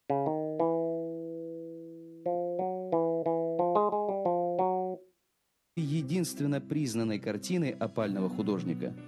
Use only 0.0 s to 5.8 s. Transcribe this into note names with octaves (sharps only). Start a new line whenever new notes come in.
C#3
D#3
E3
F3
F#3
E3
E3
F3
G#3
G#3
G3
F3
F#3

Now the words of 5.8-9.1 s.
единственно признанной картиной опального художника